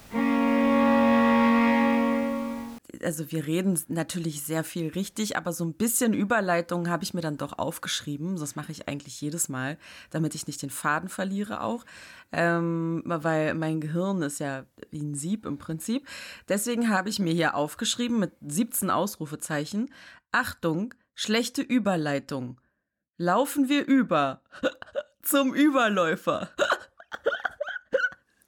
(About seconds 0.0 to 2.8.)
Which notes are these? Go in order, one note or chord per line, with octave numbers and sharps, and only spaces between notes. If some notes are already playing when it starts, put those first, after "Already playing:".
A#3 C#4